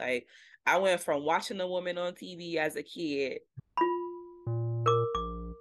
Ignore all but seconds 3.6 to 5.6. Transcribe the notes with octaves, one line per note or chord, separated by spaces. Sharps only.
F4 B5
A#2
A#4 D6
A#1 D6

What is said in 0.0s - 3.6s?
Like I went from watching the woman on TV as a kid